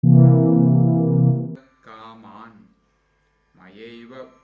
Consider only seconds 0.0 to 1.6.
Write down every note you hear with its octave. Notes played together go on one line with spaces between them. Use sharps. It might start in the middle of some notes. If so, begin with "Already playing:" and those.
C3 E3 A#3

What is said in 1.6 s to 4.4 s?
कामान् मयैव